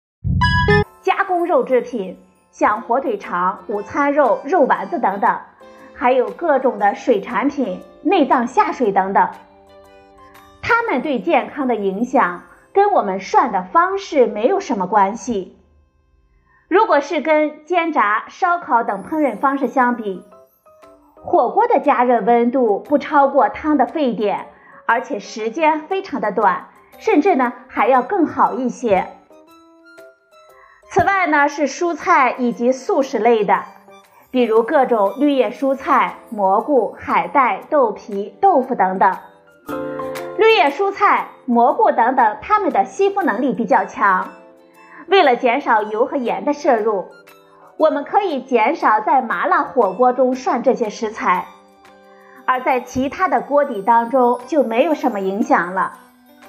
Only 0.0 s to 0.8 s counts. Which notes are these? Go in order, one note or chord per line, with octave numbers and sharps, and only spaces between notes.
G1 C2 F2
B5 G#6
F#1 D#3 G3 G#4 A6